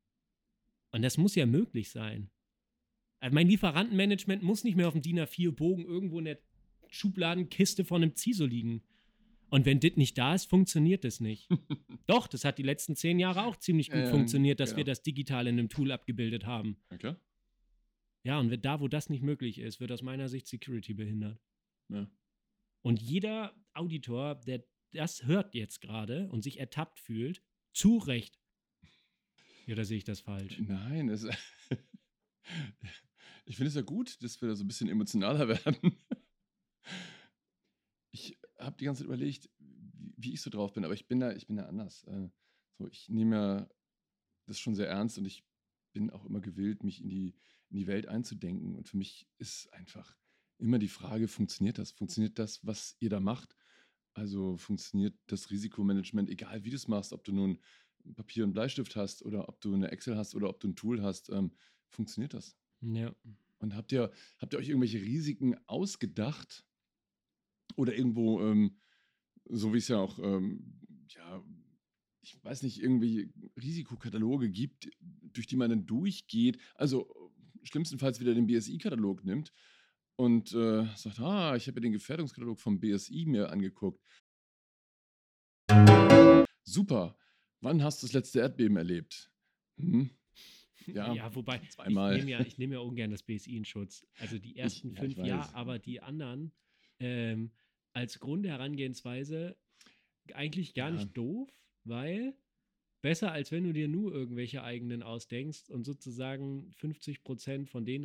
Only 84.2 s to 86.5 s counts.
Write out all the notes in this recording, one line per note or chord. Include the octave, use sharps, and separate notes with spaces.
G#2
C#3 E3 G3
D#2 E3 C#4